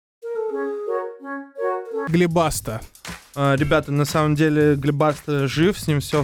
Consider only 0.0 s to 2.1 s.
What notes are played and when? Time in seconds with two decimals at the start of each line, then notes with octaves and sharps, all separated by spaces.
0.23 A#4
0.36 A4
0.49 C#4 G#4
0.85 F#4 A#4 C#5
1.21 C#4
1.56 F#4 A#4 C#5
1.86 A#4
1.92 C#4 A4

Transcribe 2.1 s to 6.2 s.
Глебаста? А, Ребята, на самом деле Глебаста жив, с ним все